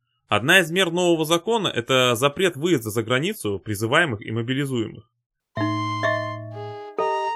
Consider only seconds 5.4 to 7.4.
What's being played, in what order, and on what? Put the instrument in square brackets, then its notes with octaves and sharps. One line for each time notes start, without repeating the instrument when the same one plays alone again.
[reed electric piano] A2 [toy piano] D#4 E5 [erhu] C6
[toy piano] D#5 E5 C#6
[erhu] G#4
[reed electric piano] G4 D#5 [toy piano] A4 [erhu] A#5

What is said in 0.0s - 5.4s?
Одна из мер нового закона– это запрет выезда за границу призываемых и мобилизуемых.